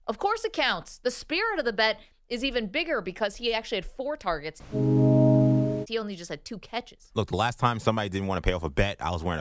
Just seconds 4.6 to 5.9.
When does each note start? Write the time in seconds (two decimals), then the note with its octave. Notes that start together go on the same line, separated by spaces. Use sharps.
4.72 C3 G#3 D#4